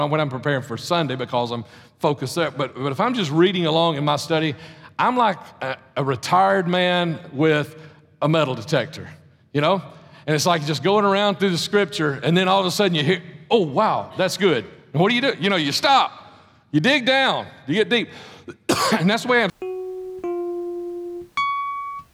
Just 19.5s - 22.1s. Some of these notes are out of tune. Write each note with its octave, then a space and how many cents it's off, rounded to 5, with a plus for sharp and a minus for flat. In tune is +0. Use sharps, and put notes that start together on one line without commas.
F#4 +5
F4 +0
C#6 +25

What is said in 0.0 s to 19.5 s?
I, when I'm preparing for Sunday because I'm focused there, but, but if I'm just reading along in my study, I'm like a, a retired man with a metal detector, you know? And it's like just going around through the scripture, and then all of a sudden you hear, oh, wow, that's good. And what do you do? You know, you stop, you dig down, you get deep. and that's the way I am.